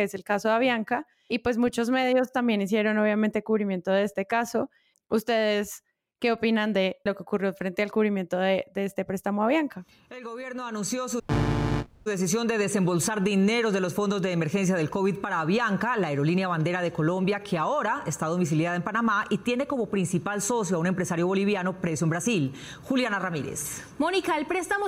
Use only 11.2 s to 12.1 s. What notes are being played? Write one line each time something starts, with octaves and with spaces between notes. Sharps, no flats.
G#1 A#2 D3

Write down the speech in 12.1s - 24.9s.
decisión de desembolsar dinero de los fondos de emergencia del COVID para Avianca, la aerolínea bandera de Colombia, que ahora está domiciliada en Panamá y tiene como principal socio a un empresario boliviano preso en Brasil, Juliana Ramírez. Mónica, el préstamo